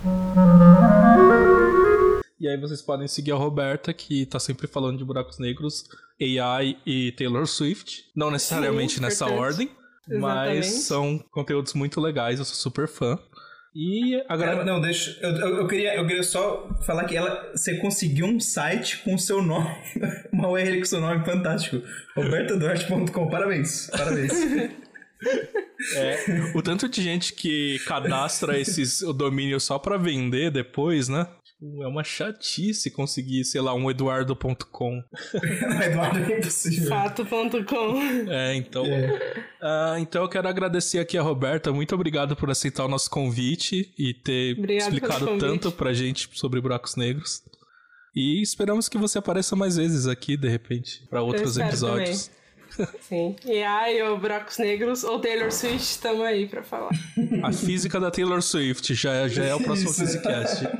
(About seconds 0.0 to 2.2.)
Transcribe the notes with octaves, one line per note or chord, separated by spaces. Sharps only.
F#3
F#3
F3
F3
F#3
A#3
G#3
A#3
F#4
A#4
F#4
F4
F#4
G#4
F#4